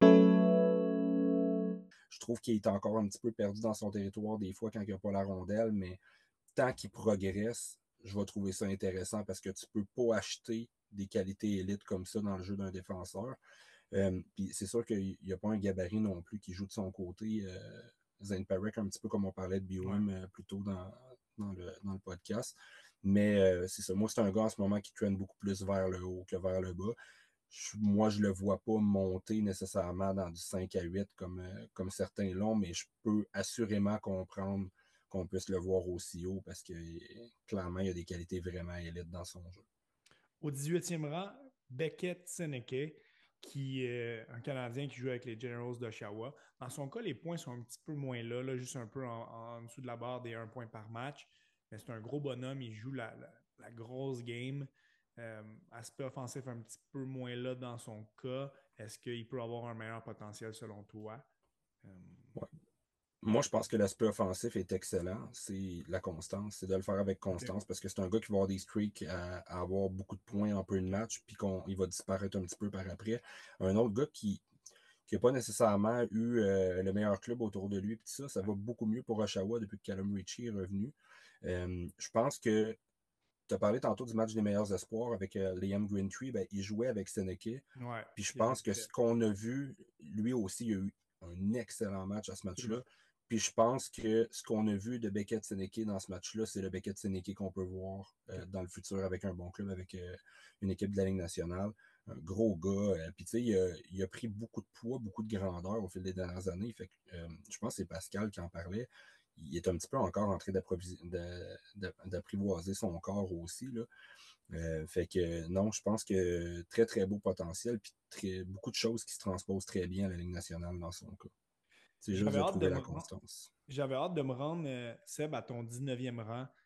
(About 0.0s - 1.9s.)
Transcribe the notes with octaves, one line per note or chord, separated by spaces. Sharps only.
F#3 A3 C#4 A4 B4 E5